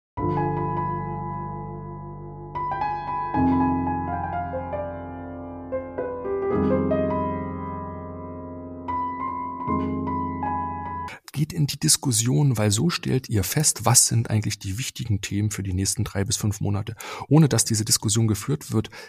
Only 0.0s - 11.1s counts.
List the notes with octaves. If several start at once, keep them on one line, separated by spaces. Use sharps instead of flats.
G1 G2 D3 F3 B5
G#5
B5
B5
B5
G5
G#5
B5
F2 C3 D#3 G#5
B5
G#5
G#5
F5
G5
G5
F5
C5
D5
C5
B4
G4
G4
F2 D#3 G3 B3 G#4
C5
D#5
B5
B5
C6
B5
B5
F2 D#3 G#3 C6
B5
G#5
B5
B5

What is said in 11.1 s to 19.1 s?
geht in die Diskussion, weil so stellt ihr fest, was sind eigentlich die wichtigen Themen für die nächsten drei bis fünf Monate. Ohne dass diese Diskussion geführt wird,